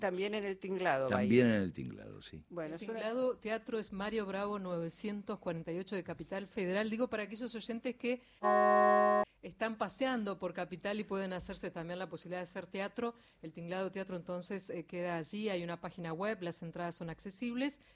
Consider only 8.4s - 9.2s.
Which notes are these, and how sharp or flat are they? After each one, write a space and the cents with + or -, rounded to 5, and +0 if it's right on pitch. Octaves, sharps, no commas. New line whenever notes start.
G#3 +0 F#4 +0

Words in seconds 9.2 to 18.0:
están paseando por Capital y pueden hacerse también la posibilidad de hacer teatro. El Tinglado Teatro entonces eh, queda allí, hay una página web, las entradas son accesibles